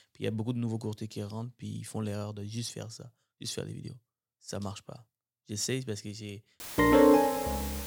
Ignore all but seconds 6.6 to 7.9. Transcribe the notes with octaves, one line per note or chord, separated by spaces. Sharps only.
A#1 D4 A#4 C6 A#6
C4 D4 A4 A#4 C5 C#5
G#5
C#2